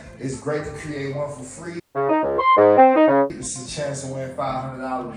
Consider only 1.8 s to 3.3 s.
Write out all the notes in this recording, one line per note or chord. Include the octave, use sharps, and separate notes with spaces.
C#3
D#4
C#2
C6
G#2
C4
D#4
C#3